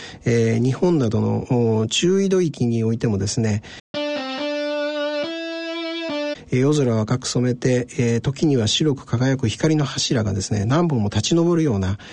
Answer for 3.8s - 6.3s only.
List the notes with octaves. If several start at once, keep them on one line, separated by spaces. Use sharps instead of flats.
D4
C4
D4
E4
D4